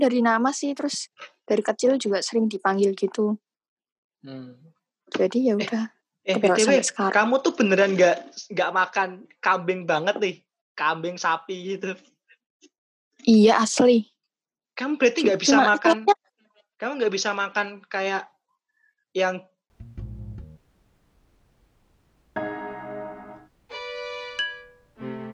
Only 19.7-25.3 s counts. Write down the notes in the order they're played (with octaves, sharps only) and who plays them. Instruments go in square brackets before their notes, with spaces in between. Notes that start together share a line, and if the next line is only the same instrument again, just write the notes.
[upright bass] A#2
A#1 G#2
D#2
[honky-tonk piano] C2 G#3 D#4 G#4 A#5 G#6
[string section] B4 D5
[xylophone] G#6 F#7
[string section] C3 A3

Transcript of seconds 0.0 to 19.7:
dari nama sih terus dari kecil juga sering dipanggil gitu. Hmm. Jadi ya udah. Eh, Kebawa BTW, kamu tuh beneran nggak nggak makan kambing banget nih, kambing sapi gitu. Iya asli. Kamu berarti nggak bisa Cuma makan, kayaknya kamu nggak bisa makan kayak yang